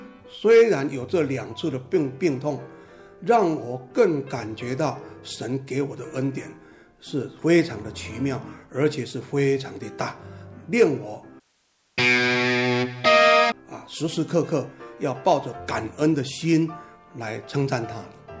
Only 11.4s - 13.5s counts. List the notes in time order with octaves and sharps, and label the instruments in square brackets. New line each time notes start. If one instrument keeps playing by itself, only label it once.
[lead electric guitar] B2
[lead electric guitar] A#3 [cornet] D#5